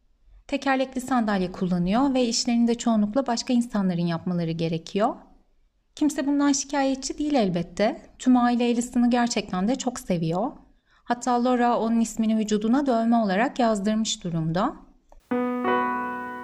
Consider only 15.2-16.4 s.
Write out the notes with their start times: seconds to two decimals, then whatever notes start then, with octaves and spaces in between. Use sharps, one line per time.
15.31 B3
15.64 F#4 B4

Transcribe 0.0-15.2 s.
Tekerlekli sandalye kullanıyor ve işlerini de çoğunlukla başka insanların yapmaları gerekiyor. Kimse bundan şikayetçi değil elbette. Tüm aile Alison'ı gerçekten de çok seviyor. Hatta Laura onun ismini vücuduna dövme olarak yazdırmış durumda.